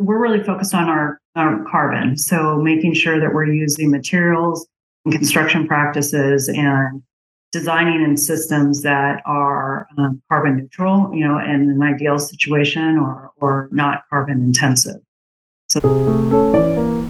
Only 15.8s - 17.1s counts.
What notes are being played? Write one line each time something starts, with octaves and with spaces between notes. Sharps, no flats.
C3 G#4
A3
C#4 A4
E3 D5
A#3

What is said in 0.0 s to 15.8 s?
we're really focused on our, our carbon. So making sure that we're using materials and construction practices and designing in systems that are um, carbon neutral, you know, in an ideal situation or or not carbon intensive. So